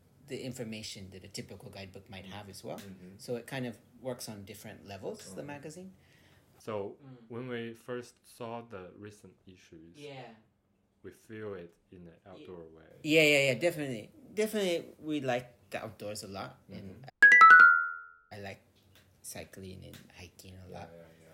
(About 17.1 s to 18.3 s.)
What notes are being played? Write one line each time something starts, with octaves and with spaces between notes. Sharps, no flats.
G#6
B6
E6
F#6
F6